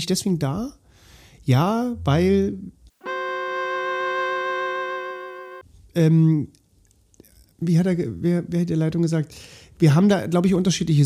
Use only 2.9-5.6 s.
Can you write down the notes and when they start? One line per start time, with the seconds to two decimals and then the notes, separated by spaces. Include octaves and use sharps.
3.03 F#4 C5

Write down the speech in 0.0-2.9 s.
deswegen da? Ja, weil,